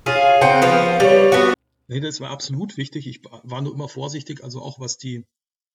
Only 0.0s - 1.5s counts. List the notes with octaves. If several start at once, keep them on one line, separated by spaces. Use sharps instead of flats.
C#4 F4 G#4
C#3 C4 F#5 G5
F3 B3
G3 C#5
B3 F#4